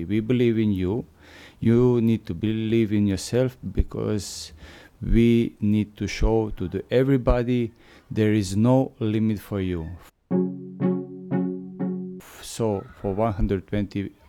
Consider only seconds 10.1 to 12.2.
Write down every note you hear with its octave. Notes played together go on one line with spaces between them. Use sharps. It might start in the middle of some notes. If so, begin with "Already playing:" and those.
C#3 F#3 C#4 F#4
C#3 F#3 C#4 F#4
C#3 F#3 C#4 F#4
C#3 F#3 C#4 F#4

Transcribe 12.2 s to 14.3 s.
So for 120